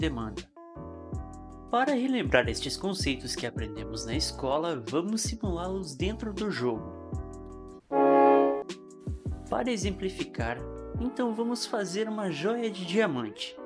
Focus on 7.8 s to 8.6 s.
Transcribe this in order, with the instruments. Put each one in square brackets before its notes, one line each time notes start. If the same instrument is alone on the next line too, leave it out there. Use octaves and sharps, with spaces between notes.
[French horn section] D#3 F4 G#4 [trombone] C#4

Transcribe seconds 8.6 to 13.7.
Para exemplificar, então vamos fazer uma joia de diamante.